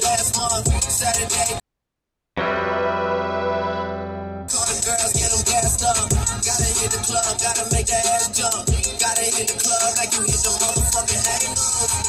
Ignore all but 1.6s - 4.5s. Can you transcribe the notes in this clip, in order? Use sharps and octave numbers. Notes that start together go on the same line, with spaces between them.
F2 F#3 G3 B4 E5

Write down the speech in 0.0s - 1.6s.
last month. Saturday,